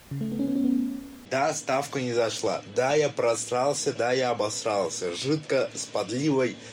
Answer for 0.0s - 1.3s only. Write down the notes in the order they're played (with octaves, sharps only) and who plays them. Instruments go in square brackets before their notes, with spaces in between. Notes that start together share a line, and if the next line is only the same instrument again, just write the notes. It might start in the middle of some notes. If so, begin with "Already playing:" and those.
[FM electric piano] C#3
A3
B3
C#4
B3
C#4
B3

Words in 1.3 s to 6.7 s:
Да, ставка не зашла. Да, я просрался, да, я обосрался. Жидко, с подливой,